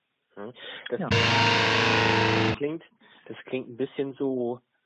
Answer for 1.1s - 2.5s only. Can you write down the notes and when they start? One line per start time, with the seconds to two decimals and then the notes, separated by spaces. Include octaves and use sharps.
1.12 A2 A#4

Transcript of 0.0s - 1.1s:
Hm. Das ja.